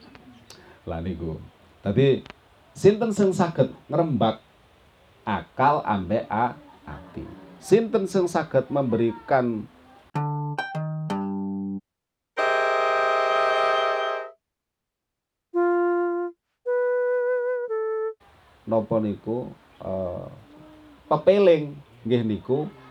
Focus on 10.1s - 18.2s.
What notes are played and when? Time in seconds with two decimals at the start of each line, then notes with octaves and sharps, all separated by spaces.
10.15 D3
10.59 G5
10.75 D#3
11.10 G2
12.38 G4 G#4 A#4 C5 D#5 E5
15.54 F4
16.66 B4
17.69 A4